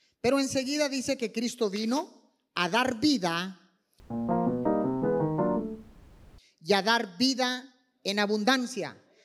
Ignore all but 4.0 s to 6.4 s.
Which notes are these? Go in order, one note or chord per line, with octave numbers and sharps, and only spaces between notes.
A#2
F3 A#3
B2
G3 A#3 D#4
C3
E3 G#3 B3
D#3
F#3 A#3 D4 F4
A3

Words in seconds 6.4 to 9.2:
y a dar vida en abundancia.